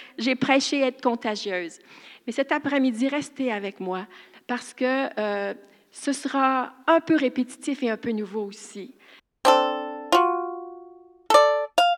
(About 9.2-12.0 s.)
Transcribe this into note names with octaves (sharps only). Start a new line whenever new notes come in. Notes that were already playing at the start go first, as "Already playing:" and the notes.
C4 D4 A4
F4 F#4
A4 D5
F5